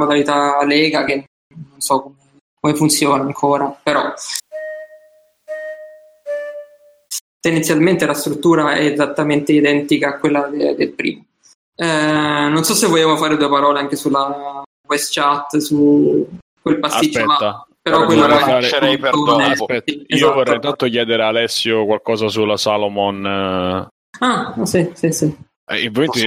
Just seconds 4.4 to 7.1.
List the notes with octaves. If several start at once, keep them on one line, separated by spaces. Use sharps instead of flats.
D#5
D#5
D5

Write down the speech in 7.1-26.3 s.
tendenzialmente la struttura è esattamente identica a quella de, del primo. Eh, non so se vogliamo fare due parole anche sulla voice chat, su quel pasticcio, Aspetta. ma però quello la lascerei per dopo. Aspetta, io esatto. vorrei tanto chiedere a Alessio qualcosa sulla Salomon. Eh. Ah, sì, sì, sì. Eh, ovviamente